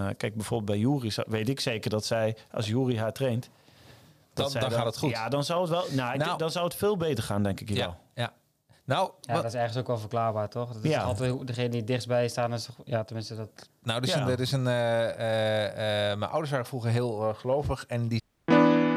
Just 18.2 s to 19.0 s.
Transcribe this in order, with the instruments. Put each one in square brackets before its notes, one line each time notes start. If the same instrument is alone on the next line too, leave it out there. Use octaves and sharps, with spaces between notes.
[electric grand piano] E3 B3 D4